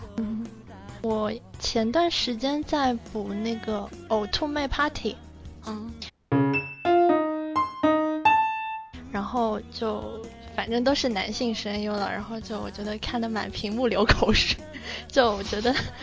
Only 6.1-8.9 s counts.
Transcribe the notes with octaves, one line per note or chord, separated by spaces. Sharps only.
C#3
E7
F4
D#4
C6
D#4
A5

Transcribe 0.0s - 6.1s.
嗯，我前段时间在补那个呕吐妹 party。嗯，